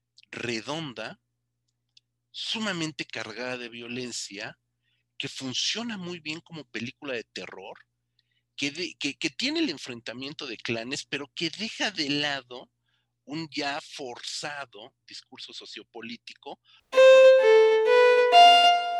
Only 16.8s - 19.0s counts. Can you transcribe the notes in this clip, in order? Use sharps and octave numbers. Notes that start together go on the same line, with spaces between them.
C5
A4
B4
F5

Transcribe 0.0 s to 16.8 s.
redonda, sumamente cargada de violencia, que funciona muy bien como película de terror, que, que, tiene el enfrentamiento de clanes, pero que deja de lado un ya forzado discurso sociopolítico,